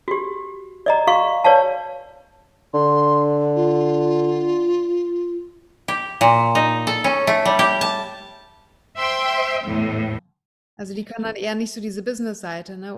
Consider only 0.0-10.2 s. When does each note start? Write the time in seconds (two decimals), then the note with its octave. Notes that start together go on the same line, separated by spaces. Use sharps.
0.08 F#4 G4
0.86 D5 D#5 A#5
1.07 F#4 F5 C#6
1.44 B4 C#5 D5 F5 A5
2.74 D3 C6
3.55 F4
5.88 G4
6.21 A#2
6.55 D#4
6.87 A4
7.04 C#4
7.27 A3
7.45 G3
7.59 G4
7.81 A5
8.97 C5 E5 G5 C6
9.64 E2 A2